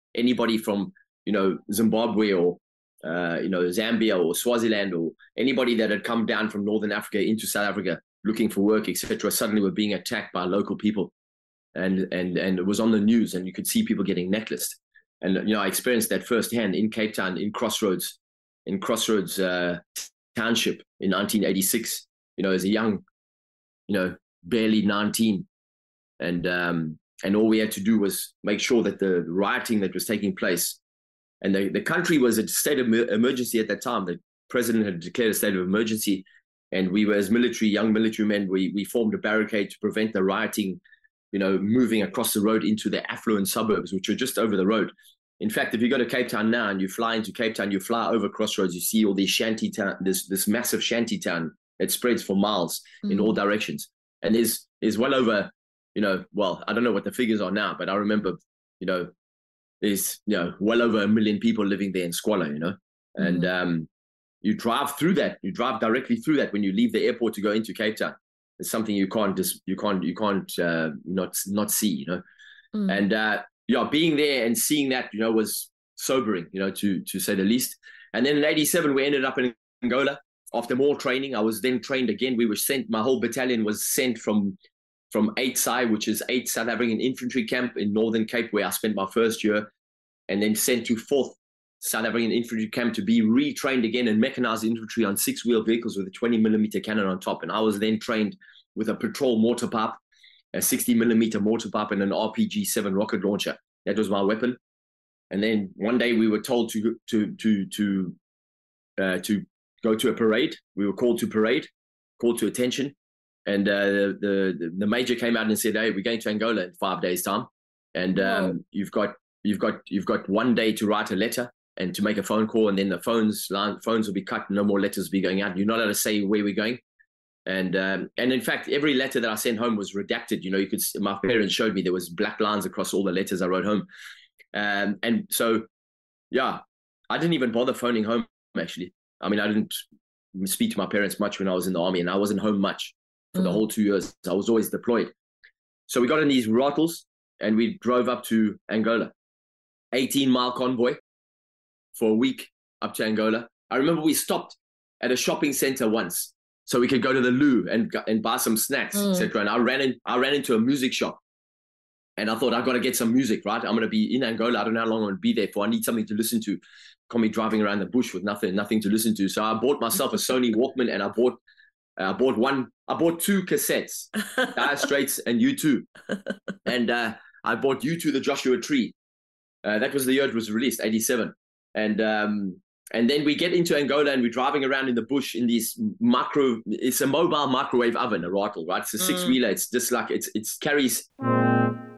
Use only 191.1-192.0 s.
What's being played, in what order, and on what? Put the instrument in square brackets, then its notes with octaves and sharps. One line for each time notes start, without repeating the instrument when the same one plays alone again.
[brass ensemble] A#2 G#3 C4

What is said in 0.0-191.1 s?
anybody from, you know, Zimbabwe or, uh, you know, Zambia or Swaziland or anybody that had come down from Northern Africa into South Africa looking for work, etc., suddenly were being attacked by local people. And, and, and it was on the news and you could see people getting necklaced. And, you know, I experienced that firsthand in Cape Town, in Crossroads, in Crossroads, uh, Township in 1986, you know, as a young, you know, barely 19. And, um, and all we had to do was make sure that the rioting that was taking place and the, the country was a state of emergency at that time. The president had declared a state of emergency. And we were, as military, young military men, we, we formed a barricade to prevent the rioting, you know, moving across the road into the affluent suburbs, which are just over the road. In fact, if you go to Cape Town now and you fly into Cape Town, you fly over Crossroads, you see all these shanty town, this this massive shanty town. It spreads for miles mm. in all directions, and there's there's well over, you know, well, I don't know what the figures are now, but I remember, you know, there's you know well over a million people living there in squalor, you know, mm. and um, you drive through that, you drive directly through that when you leave the airport to go into Cape Town. It's something you can't just you can't you can't uh, not not see, you know, mm. and uh, yeah, being there and seeing that, you know, was sobering, you know, to to say the least. And then in '87, we ended up in Angola after more training. I was then trained again. We were sent. My whole battalion was sent from from 8 SAI, which is 8 South African Infantry Camp in Northern Cape, where I spent my first year, and then sent to 4th South African Infantry Camp to be retrained again and mechanized infantry on six wheel vehicles with a 20 millimeter cannon on top. And I was then trained with a patrol mortar pipe a 60 millimeter mortar pipe and an RPG 7 rocket launcher. That was my weapon. And then one day we were told to to to to uh, to go to a parade. We were called to parade, called to attention, and uh, the, the the major came out and said, "Hey, we're going to Angola in five days' time, and um, you've got you've got you've got one day to write a letter and to make a phone call, and then the phones line phones will be cut. No more letters will be going out. You're not allowed to say where we're going. And um, and in fact, every letter that I sent home was redacted. You know, you could my parents showed me there was black lines across all the letters I wrote home. Um, and so, yeah, I didn't even bother phoning home. Actually, I mean, I didn't speak to my parents much when I was in the army, and I wasn't home much for mm. the whole two years. I was always deployed. So we got in these Ratels and we drove up to Angola, 18 mile convoy for a week up to Angola. I remember we stopped at a shopping center once so we could go to the loo and and buy some snacks, mm. etc. And I ran in, I ran into a music shop, and I thought I've got to get some music. Right, I'm going to be in Angola. I don't know how long I'm going to be there for. I need something to listen to. Can't driving around the bush with nothing, nothing to listen to. So I bought myself a Sony Walkman, and I bought Uh, I bought one. I bought two cassettes, Dire Straits and U2, and uh, I bought U2 the Joshua Tree. Uh, that was the year it was released, '87, and um, and then we get into Angola and we're driving around in the bush in these micro. It's a mobile microwave oven, a Ratel, right? It's a six wheeler. Mm. It's just like it's it's carries.